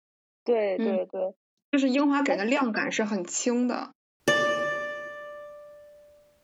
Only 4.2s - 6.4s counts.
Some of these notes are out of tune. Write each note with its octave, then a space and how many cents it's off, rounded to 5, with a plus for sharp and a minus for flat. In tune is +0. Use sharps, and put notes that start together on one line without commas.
D5 +5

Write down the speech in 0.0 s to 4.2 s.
对对对，就是樱花给的量感是很轻的。